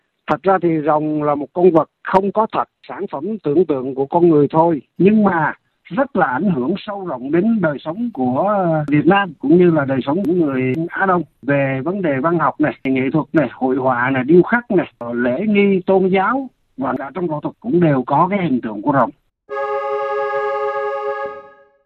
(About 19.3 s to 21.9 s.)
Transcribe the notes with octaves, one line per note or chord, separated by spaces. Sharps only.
G#4 C#5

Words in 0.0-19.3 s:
Thật ra thì rồng là một con vật không có thật, sản phẩm tưởng tượng của con người thôi. Nhưng mà rất là ảnh hưởng sâu rộng đến đời sống của Việt Nam cũng như là đời sống của người Á Đông về vấn đề văn học này, nghệ thuật này, hội họa này, điêu khắc này, lễ nghi tôn giáo và cả trong võ thuật cũng đều có cái hình tượng của rồng.